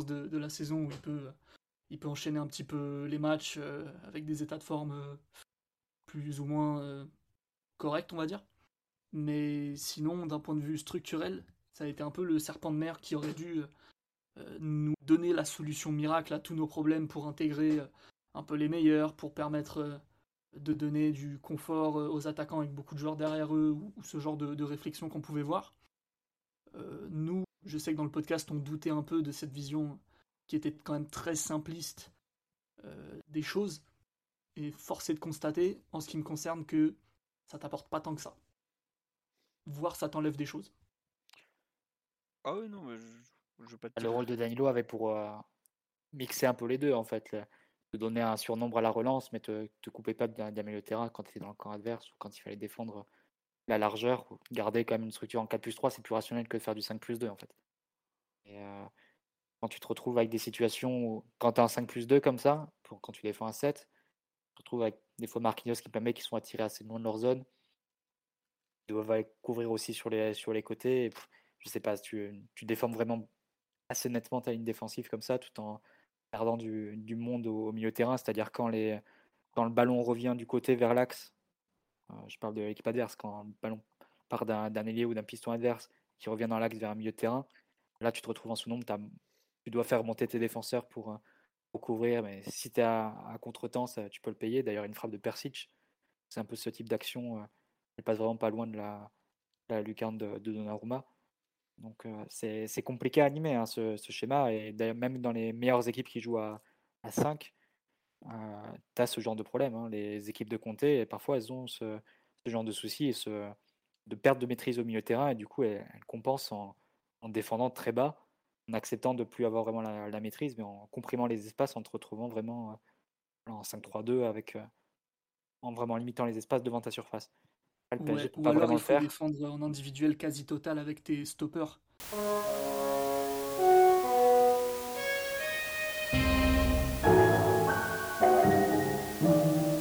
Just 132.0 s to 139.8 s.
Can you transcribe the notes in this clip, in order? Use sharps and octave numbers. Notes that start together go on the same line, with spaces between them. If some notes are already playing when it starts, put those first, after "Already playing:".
G#3
C#3
F#4
B3
C#5
D#5
E1 C2 C4
A1 F#4 A4 A#4 G#5 G#6
C#6 F#6 G6
F#4 G4 C5 D#5 F5 F#5
C#2 G#2 G3 A#6
G#4
D#3 E3 D5